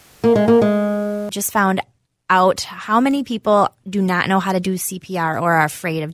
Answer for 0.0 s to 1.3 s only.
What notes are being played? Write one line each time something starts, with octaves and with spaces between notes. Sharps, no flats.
A#3
G#3
A#3
G#3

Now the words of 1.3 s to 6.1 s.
just found out how many people do not know how to do CPR or are afraid of